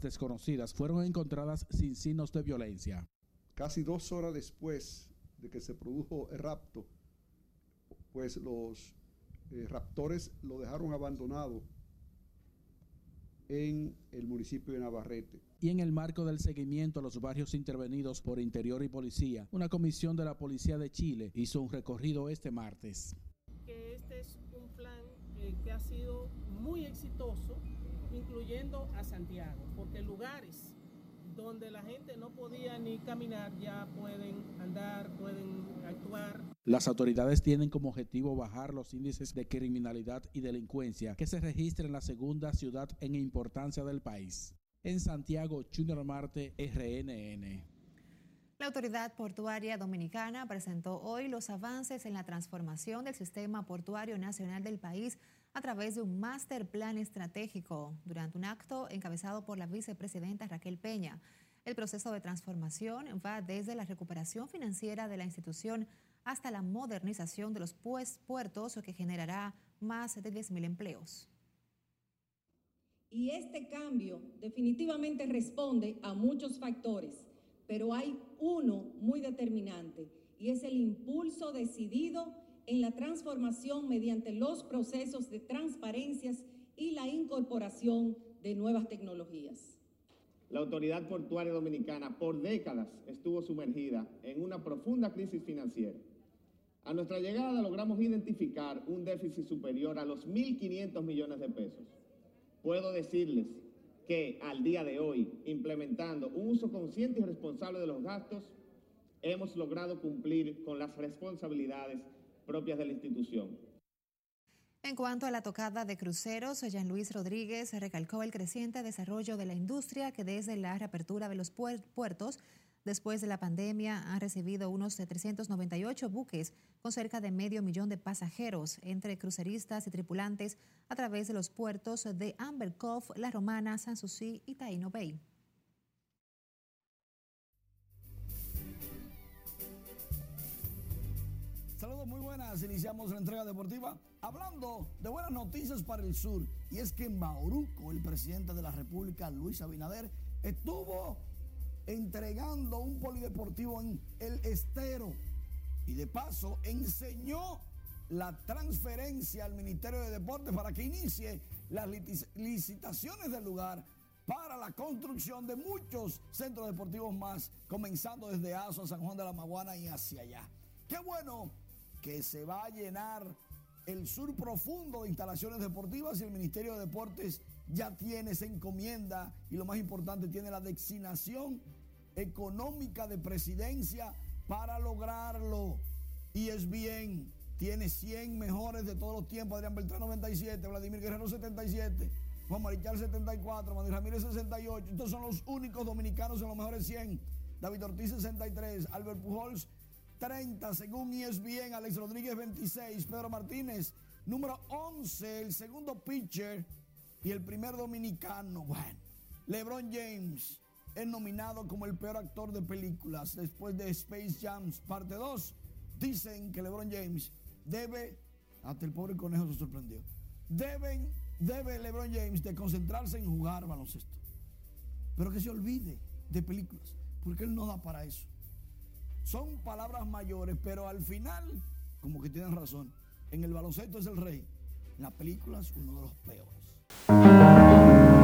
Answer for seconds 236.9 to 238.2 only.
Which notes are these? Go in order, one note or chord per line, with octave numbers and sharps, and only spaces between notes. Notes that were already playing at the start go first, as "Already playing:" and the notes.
G#2
G3
D#3
D#2
G#3
C#3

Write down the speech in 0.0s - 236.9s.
desconocidas fueron encontradas sin signos de violencia. Casi dos horas después de que se produjo el rapto, pues los eh, raptores lo dejaron abandonado en el municipio de Navarrete. Y en el marco del seguimiento a los barrios intervenidos por Interior y Policía, una comisión de la Policía de Chile hizo un recorrido este martes. Que este es un plan eh, que ha sido muy exitoso, incluyendo a Santiago, porque lugares donde la gente no podía ni caminar ya pueden andar, pueden actuar. Las autoridades tienen como objetivo bajar los índices de criminalidad y delincuencia que se registran en la segunda ciudad en importancia del país. En Santiago, Junior Marte, RNN. La Autoridad Portuaria Dominicana presentó hoy los avances en la transformación del sistema portuario nacional del país a través de un master plan estratégico durante un acto encabezado por la vicepresidenta Raquel Peña. El proceso de transformación va desde la recuperación financiera de la institución hasta la modernización de los pues, puertos, que generará más de 10.000 empleos. Y este cambio definitivamente responde a muchos factores, pero hay uno muy determinante y es el impulso decidido en la transformación mediante los procesos de transparencias y la incorporación de nuevas tecnologías. La Autoridad Portuaria Dominicana por décadas estuvo sumergida en una profunda crisis financiera. A nuestra llegada logramos identificar un déficit superior a los 1.500 millones de pesos. Puedo decirles que al día de hoy, implementando un uso consciente y responsable de los gastos, hemos logrado cumplir con las responsabilidades propias de la institución. En cuanto a la tocada de cruceros, Jean Luis Rodríguez recalcó el creciente desarrollo de la industria que desde la reapertura de los puertos Después de la pandemia han recibido unos 398 buques con cerca de medio millón de pasajeros entre cruceristas y tripulantes a través de los puertos de Amber Cove, La Romana, Sanssouci y Taino Bay. Saludos muy buenas, iniciamos la entrega deportiva hablando de buenas noticias para el sur. Y es que en Bauruco el presidente de la República Luis Abinader estuvo entregando un polideportivo en el estero. Y de paso enseñó la transferencia al Ministerio de Deportes para que inicie las licitaciones del lugar para la construcción de muchos centros deportivos más, comenzando desde Aso, San Juan de la Maguana y hacia allá. Qué bueno que se va a llenar el sur profundo de instalaciones deportivas y el Ministerio de Deportes ya tiene esa encomienda y lo más importante, tiene la designación económica de presidencia para lograrlo. Y es bien, tiene 100 mejores de todos los tiempos. Adrián Beltrán 97, Vladimir Guerrero 77, Juan Marichal 74, Manuel Ramírez 68. Estos son los únicos dominicanos en los mejores 100. David Ortiz 63, Albert Pujols 30, según ESPN, Alex Rodríguez 26, Pedro Martínez número 11, el segundo pitcher y el primer dominicano, bueno, LeBron James es nominado como el peor actor de películas después de Space Jam parte 2. Dicen que LeBron James debe, hasta el pobre conejo se sorprendió, deben, debe LeBron James de concentrarse en jugar baloncesto. Pero que se olvide de películas, porque él no da para eso. Son palabras mayores, pero al final, como que tienen razón, en el baloncesto es el rey, en las películas uno de los peores.